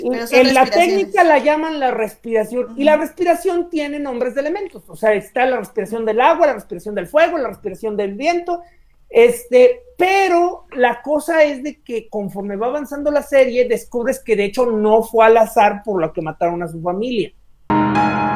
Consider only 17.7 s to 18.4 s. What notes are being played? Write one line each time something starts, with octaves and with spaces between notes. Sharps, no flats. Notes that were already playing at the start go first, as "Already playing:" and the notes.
Already playing: F1 D#2 D#3 G#3 A#5
F1 G#5